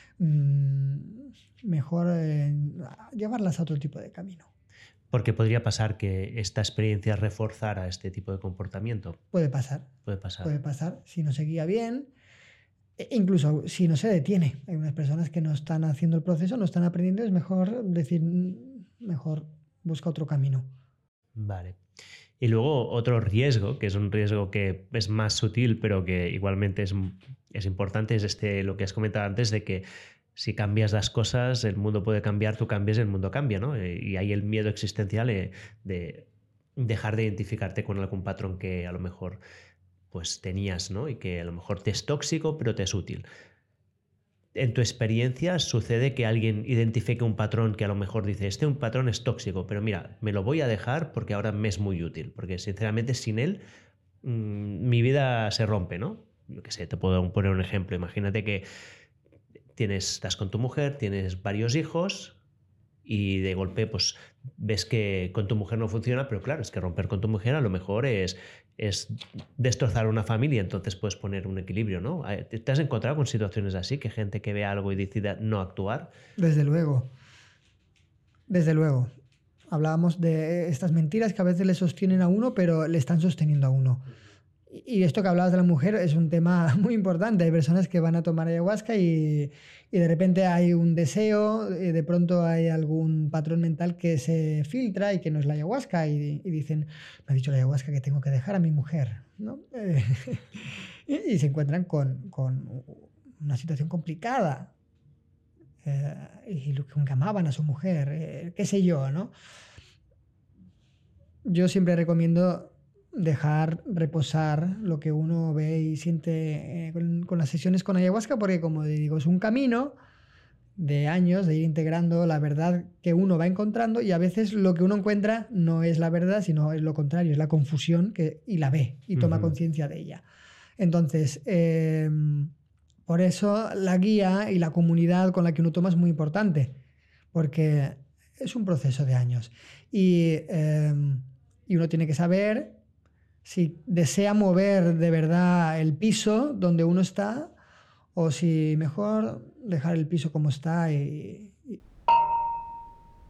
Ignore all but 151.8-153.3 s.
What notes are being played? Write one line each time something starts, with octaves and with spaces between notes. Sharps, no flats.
A#5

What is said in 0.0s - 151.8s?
mm, mejor eh, llevarlas a otro tipo de camino. Porque podría pasar que esta experiencia reforzara este tipo de comportamiento. Puede pasar. Puede pasar. Puede pasar. Si no se guía bien, e incluso si no se detiene, hay unas personas que no están haciendo el proceso, no están aprendiendo, es mejor decir, mejor busca otro camino. Vale. Y luego otro riesgo, que es un riesgo que es más sutil, pero que igualmente es, es importante, es este, lo que has comentado antes, de que si cambias las cosas, el mundo puede cambiar, tú cambias, el mundo cambia, ¿no? Eh, y hay el miedo existencial de dejar de identificarte con algún patrón que a lo mejor pues tenías, ¿no? Y que a lo mejor te es tóxico, pero te es útil. En tu experiencia sucede que alguien identifique un patrón que a lo mejor dice, este un patrón es tóxico, pero mira, me lo voy a dejar porque ahora me es muy útil, porque sinceramente sin él mm, mi vida se rompe, ¿no? Yo qué sé, te puedo poner un ejemplo. Imagínate que tienes, estás con tu mujer, tienes varios hijos, y de golpe pues ves que con tu mujer no funciona, pero claro, es que romper con tu mujer a lo mejor es, es destrozar una familia, entonces puedes poner un equilibrio, ¿no? Eh, ¿Te has encontrado con situaciones así, que gente que ve algo y decida no actuar? Desde luego, desde luego. Hablábamos de estas mentiras que a veces le sostienen a uno, pero le están sosteniendo a uno. Y esto que hablabas de la mujer es un tema muy importante. Hay personas que van a tomar ayahuasca y, de repente hay un deseo, y de pronto hay algún patrón mental que se filtra y que no es la ayahuasca y, dicen, me ha dicho la ayahuasca que tengo que dejar a mi mujer. ¿no? y, se encuentran con, una situación complicada. Eh, y lo que amaban a su mujer, eh, qué sé yo, ¿no? Yo siempre recomiendo dejar reposar lo que uno ve y siente eh, con, las sesiones con ayahuasca, porque como digo, es un camino de años de ir integrando la verdad que uno va encontrando y a veces lo que uno encuentra no es la verdad, sino es lo contrario, es la confusión que, y la ve y toma conciencia de ella. Entonces, em, por eso la guía y la comunidad con la que uno toma es muy importante, porque es un proceso de años y, em, y uno tiene que saber si desea mover de verdad el piso donde uno está o si mejor dejar el piso como está y,